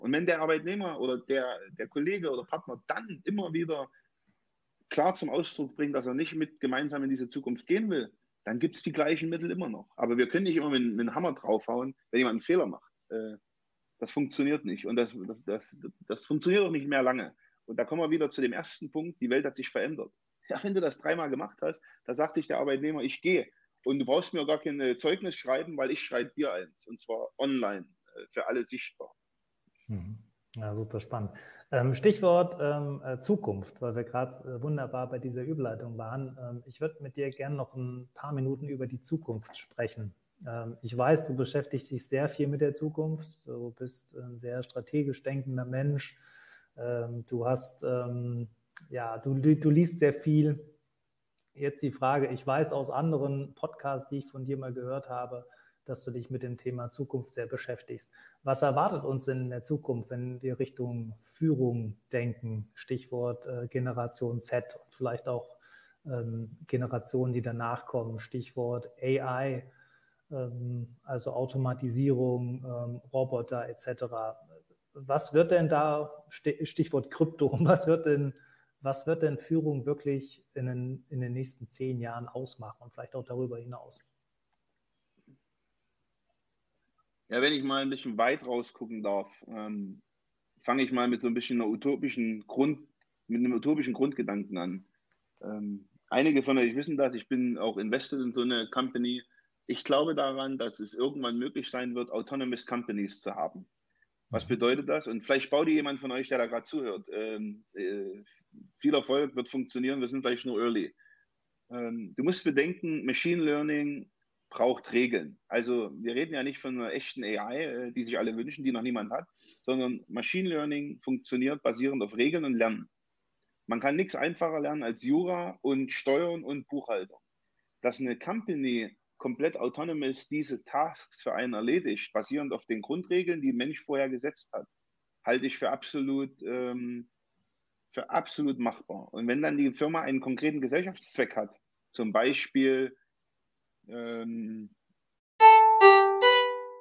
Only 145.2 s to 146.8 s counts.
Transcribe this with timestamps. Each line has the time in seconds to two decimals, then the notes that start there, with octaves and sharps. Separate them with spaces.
145.41 A4
145.81 G4
146.21 B4